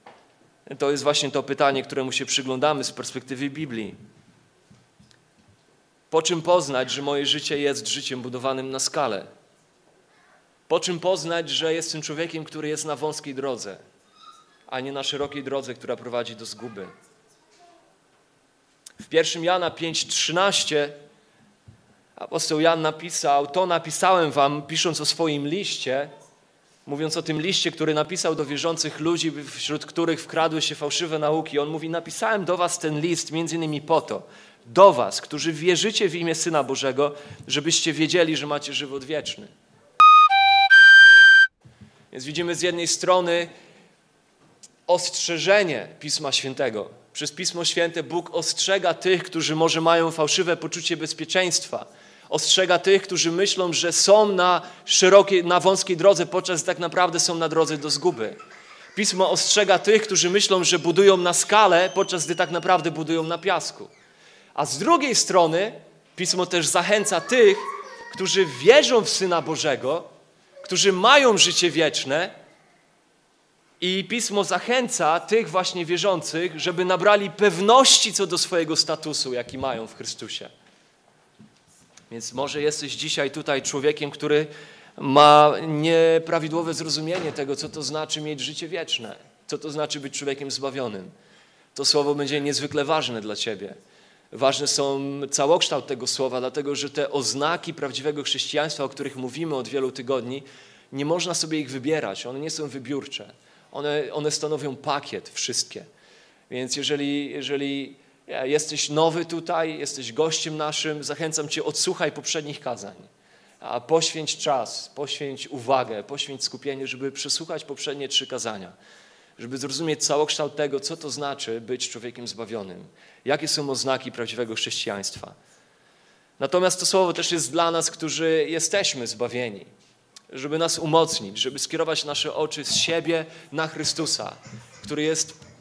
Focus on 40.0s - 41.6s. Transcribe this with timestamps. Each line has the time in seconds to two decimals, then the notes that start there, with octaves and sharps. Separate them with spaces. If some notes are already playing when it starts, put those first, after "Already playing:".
Already playing: D#6
40.30 G5
40.70 G6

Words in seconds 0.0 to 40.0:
To jest właśnie to pytanie, któremu się przyglądamy z perspektywy Biblii. Po czym poznać, że moje życie jest życiem budowanym na skalę? Po czym poznać, że jestem człowiekiem, który jest na wąskiej drodze, a nie na szerokiej drodze, która prowadzi do zguby? W 1 Jana 5:13 apostoł Jan napisał: To napisałem wam, pisząc o swoim liście, mówiąc o tym liście, który napisał do wierzących ludzi, wśród których wkradły się fałszywe nauki. On mówi: Napisałem do was ten list między innymi po to, do was, którzy wierzycie w imię Syna Bożego, żebyście wiedzieli, że macie żywot wieczny.